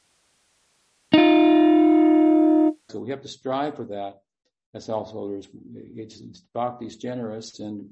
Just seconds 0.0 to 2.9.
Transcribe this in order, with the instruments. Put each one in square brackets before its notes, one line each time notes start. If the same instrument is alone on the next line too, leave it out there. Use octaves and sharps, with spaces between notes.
[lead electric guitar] D#4 F4